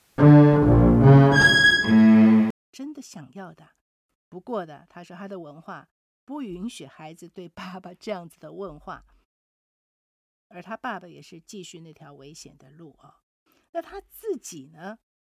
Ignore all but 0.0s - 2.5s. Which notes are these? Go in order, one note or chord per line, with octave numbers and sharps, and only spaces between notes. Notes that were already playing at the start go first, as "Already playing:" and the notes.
D3
A#1
C#3
G#6
A2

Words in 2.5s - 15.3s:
真的想要的？”不过的，他说他的文化不允许孩子对爸爸这样子的问话，而他爸爸也是继续那条危险的路啊。那他自己呢？